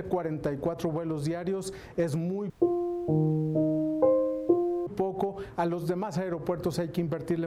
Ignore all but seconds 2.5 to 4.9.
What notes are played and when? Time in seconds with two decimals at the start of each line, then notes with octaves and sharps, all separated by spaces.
2.62 F4
3.08 D#3
3.55 D#4
4.02 C5
4.49 F4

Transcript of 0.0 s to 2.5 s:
44 vuelos diarios, es muy